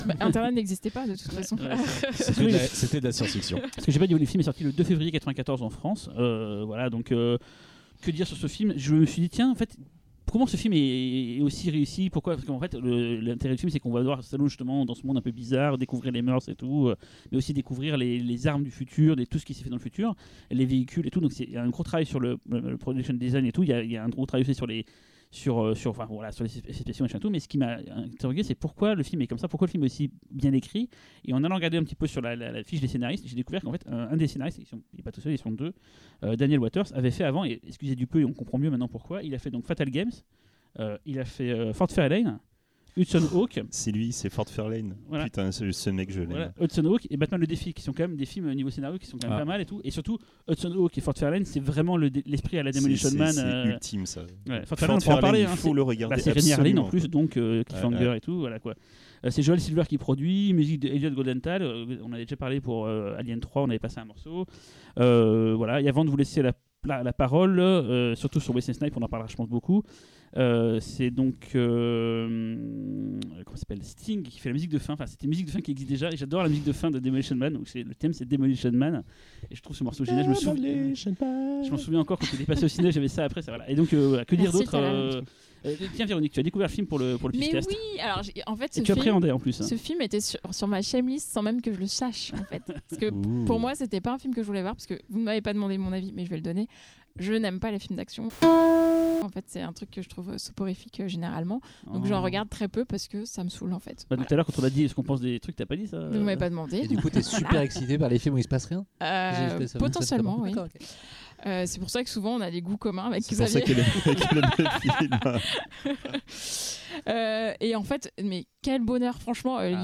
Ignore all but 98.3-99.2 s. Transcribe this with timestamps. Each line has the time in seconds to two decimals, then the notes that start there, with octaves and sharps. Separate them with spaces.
98.42 E4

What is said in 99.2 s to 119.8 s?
En fait, c'est un truc que je trouve soporifique euh, généralement. Donc Oh. j'en regarde très peu parce que ça me saoule en fait. Bah, Voilà. Tout à l'heure, quand on a dit est-ce qu'on pense des trucs, t'as pas dit ça Vous ne m'avez pas demandé. Et du coup, t'es super excité par les films où il se passe rien Euh, potentiellement, oui. Euh, c'est pour ça que souvent on a des goûts communs avec C'est pour ça Xavier. qu'elle aime qu'elle aime le film. Euh, et en fait, mais quel bonheur, franchement, euh, Ah.